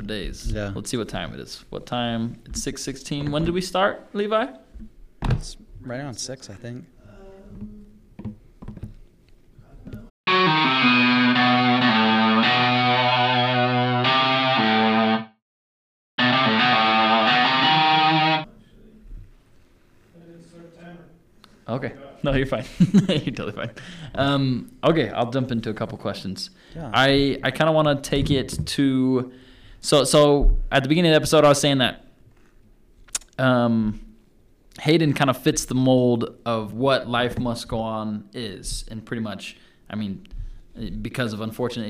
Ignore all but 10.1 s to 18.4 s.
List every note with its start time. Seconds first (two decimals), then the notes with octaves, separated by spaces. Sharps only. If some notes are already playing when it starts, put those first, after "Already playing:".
10.28 F#3
10.46 D#3
10.64 C3
10.82 B2
11.35 B2
11.81 B2
11.89 A2
12.43 B2
14.04 C3
14.57 A2
16.19 B2
16.33 C3
16.46 A2
16.59 B2
16.73 A2
17.27 B2
17.44 C3
17.63 D#3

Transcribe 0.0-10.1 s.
days. Yeah. Let's see what time it is. What time? It's six sixteen. When did we start, Levi? It's right around six, I think.